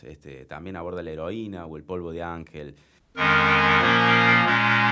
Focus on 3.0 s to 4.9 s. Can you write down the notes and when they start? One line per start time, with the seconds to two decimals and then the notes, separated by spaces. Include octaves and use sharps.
3.16 F2 D#3 G#3 C#4 A#4
3.80 A#2 F3 A#3 C#4
4.45 A#2 G#3 C#4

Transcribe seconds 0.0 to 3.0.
Este, también aborda la heroína o el polvo de ángel,